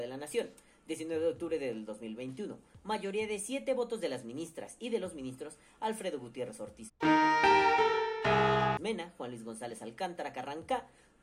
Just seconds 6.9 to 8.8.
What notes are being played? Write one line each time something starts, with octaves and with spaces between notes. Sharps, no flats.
D#3 D#4 A#4
G4 G5 A5
A4
C2 G#4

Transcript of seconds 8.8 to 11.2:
Mena, Juan Luis González Alcántara Carrancá,